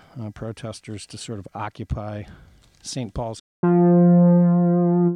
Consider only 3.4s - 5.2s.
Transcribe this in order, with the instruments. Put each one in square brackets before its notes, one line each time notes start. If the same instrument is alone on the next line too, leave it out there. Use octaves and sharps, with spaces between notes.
[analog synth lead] F3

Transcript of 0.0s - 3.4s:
uh, protesters to sort of occupy St. Paul's